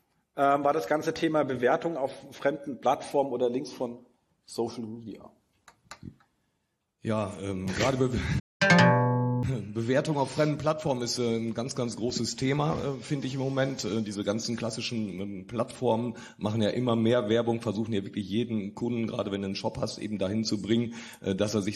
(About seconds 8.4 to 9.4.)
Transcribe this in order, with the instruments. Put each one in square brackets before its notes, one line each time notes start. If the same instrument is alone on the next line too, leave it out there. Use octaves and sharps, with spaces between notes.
[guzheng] G3
F3
B2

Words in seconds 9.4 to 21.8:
Bewertung auf fremden Plattformen ist äh, ein ganz, ganz großes Thema, äh, finde ich im Moment. Äh, diese ganzen klassischen ähm, Plattformen machen ja immer mehr Werbung, versuchen ja wirklich jeden Kunden, gerade wenn du einen Shop hast, eben dahin zu bringen, äh, dass er sich